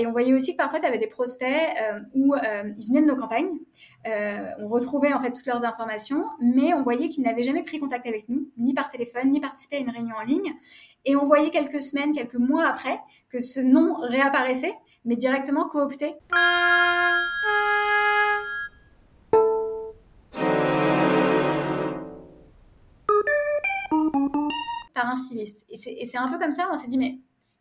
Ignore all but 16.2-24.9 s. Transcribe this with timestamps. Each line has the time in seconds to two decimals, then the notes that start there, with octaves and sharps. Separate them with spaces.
16.33 F4 F6 G#6
17.45 G#4
19.33 A4
20.36 D3 E3 F#3 C4 D#4
23.09 G#4
23.27 D5
23.64 G5
23.92 D#4
24.14 C#4
24.34 D4
24.50 A#5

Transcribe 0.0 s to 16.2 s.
Et on voyait aussi que parfois, tu avais des prospects euh, où euh, ils venaient de nos campagnes. Euh, on retrouvait en fait toutes leurs informations, mais on voyait qu'ils n'avaient jamais pris contact avec nous, ni par téléphone, ni participé à une réunion en ligne. Et on voyait quelques semaines, quelques mois après, que ce nom réapparaissait, mais directement coopté